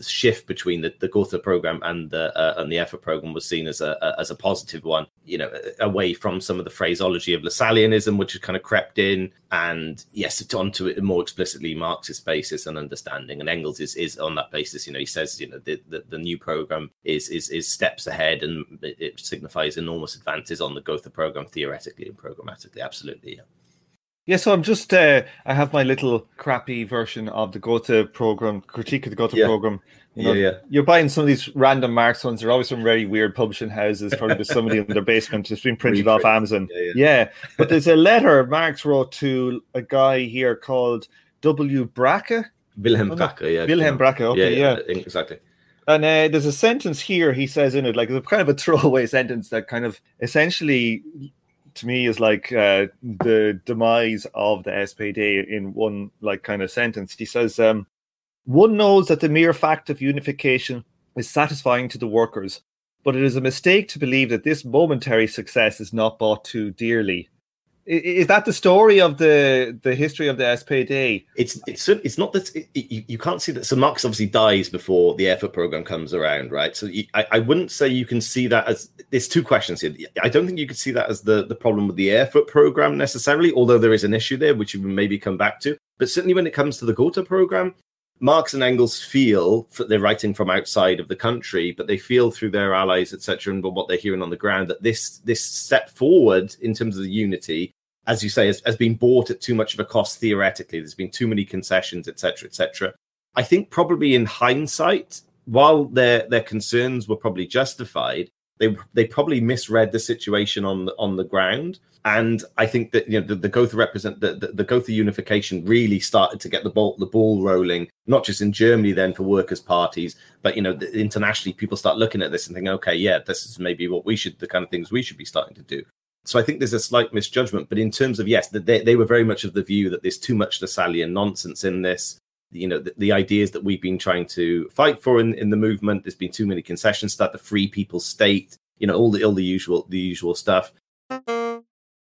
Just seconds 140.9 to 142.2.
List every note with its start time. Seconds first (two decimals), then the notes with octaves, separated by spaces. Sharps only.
141.10 C4
141.28 A#3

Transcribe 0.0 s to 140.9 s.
shift between the, the Gotha program and the uh, and the Erfurt program was seen as a, a as a positive one. You know, away from some of the phraseology of Lassalleanism, which had kind of crept in, and yes, onto a more explicitly Marxist basis and understanding. And Engels is is on that basis. You know, he says you know the the, the new program is is is steps ahead, and it, it signifies enormous advances on the Gotha program theoretically and programmatically. Absolutely, yeah. Yeah, so I'm just, uh, I have my little crappy version of the Gotha program, critique of the Gotha Yeah. program. You know, yeah, yeah. You're buying some of these random Marx ones. They're always from very weird publishing houses. Probably there's somebody in their basement. It's been printed off Amazon. Yeah, yeah. Yeah, but there's a letter Marx wrote to a guy here called W. Bracke. Wilhelm. Bracke, yeah. Wilhelm Bracke, okay, yeah. exactly. And uh, there's a sentence here he says in it, like it's kind of a throwaway sentence that kind of essentially, to me, is like uh, the demise of the SPD in one like kind of sentence. He says, um, "One knows that the mere fact of unification is satisfying to the workers, but it is a mistake to believe that this momentary success is not bought too dearly. Is that the story of the the history of the SPD? It's it's it's not that it, you, you can't see that. So Marx obviously dies before the Erfurt program comes around, right? So you, I, I wouldn't say you can see that as there's two questions here. I don't think you could see that as the the problem with the Erfurt program necessarily, although there is an issue there which you maybe come back to. But certainly when it comes to the Gotha program, Marx and Engels feel that they're writing from outside of the country, but they feel through their allies, etc., and what they're hearing on the ground that this this step forward in terms of the unity, as you say, has, has been bought at too much of a cost theoretically. There's been too many concessions, etc., etc. I think probably in hindsight, while their their concerns were probably justified, they they probably misread the situation on the, on the ground and I think that you know the, the Gotha represent the, the, the Gotha unification really started to get the ball the ball rolling, not just in Germany then for workers' parties, but you know internationally people start looking at this and thinking, okay, yeah, this is maybe what we should the kind of things we should be starting to do. So I think there's a slight misjudgment, but in terms of yes, they, they were very much of the view that there's too much Lassallean nonsense in this. You know, the, the ideas that we've been trying to fight for in, in the movement. There's been too many concessions. That the free people state, you know, all the all the usual the usual stuff